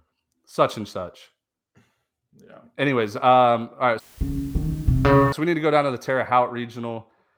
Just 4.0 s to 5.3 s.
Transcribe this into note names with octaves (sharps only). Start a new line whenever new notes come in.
C#3
D#3
C3
C#3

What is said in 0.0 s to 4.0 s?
such and such." Yeah. Anyways, um, all right.